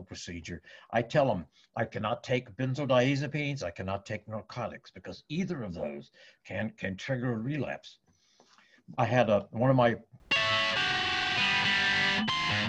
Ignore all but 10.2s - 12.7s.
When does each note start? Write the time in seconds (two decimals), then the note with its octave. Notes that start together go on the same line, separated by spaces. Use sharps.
10.32 C#5 E5
10.77 F#4 G4
11.38 G3 B3
11.66 G3 B3
12.29 D#2 C6
12.51 G#2